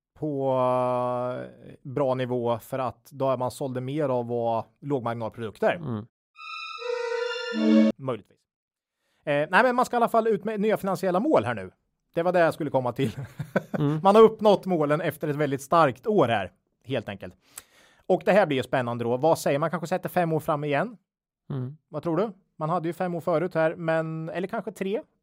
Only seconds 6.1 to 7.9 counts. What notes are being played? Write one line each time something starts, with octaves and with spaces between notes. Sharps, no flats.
D#6 E6
A#4 B4
F6 A6
A3 D#4 C#5